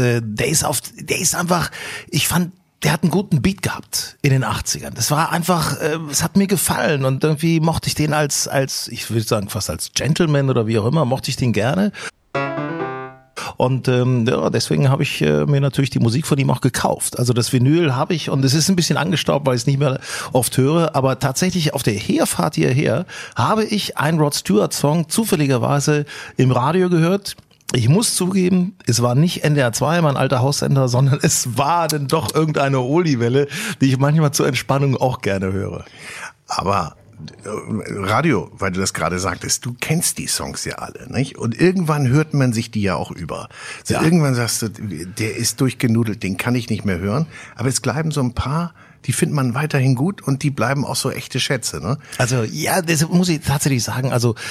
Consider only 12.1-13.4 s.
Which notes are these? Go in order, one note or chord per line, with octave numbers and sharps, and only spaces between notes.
C#3
E4
D3
E3
C3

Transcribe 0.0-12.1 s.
Äh, der ist auf, der ist einfach, ich fand der hat einen guten Beat gehabt in den 80ern. Das war einfach, äh, es hat mir gefallen und irgendwie mochte ich den als, als ich würde sagen fast als Gentleman oder wie auch immer, mochte ich den gerne